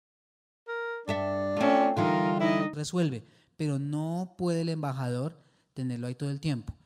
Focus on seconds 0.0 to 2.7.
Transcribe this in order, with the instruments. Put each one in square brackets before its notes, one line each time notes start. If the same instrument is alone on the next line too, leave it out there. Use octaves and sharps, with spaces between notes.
[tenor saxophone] A#4
[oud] G2 A4 E5 [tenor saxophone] D4
[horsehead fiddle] A3 C#4 [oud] C4 F4
[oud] D3 E3 G3 [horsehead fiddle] D#4 A#4 [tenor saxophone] F4
[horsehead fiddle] D#4 D#5 [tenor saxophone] E4